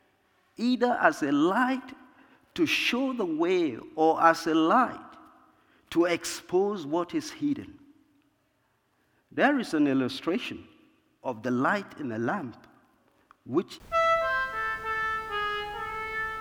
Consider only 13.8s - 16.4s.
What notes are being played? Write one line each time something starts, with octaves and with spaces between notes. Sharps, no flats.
E5
C5
A4
A4
G#4
A4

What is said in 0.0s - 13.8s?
either as a light to show the way or as a light to expose what is hidden. There is an illustration of the light in a lamp which